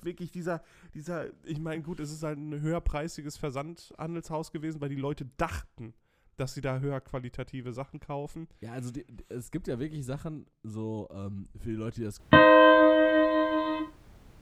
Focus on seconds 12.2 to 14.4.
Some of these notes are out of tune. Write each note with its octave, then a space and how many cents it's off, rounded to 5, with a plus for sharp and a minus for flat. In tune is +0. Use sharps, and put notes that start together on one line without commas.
D#4 +10 C5 -30